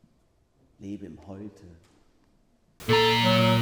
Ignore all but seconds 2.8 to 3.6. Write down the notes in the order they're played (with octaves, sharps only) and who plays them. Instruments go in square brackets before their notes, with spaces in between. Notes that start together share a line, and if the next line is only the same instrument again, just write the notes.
[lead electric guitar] A#2 A#5 [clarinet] A4
[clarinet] F#3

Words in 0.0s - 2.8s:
Lebe im Heute.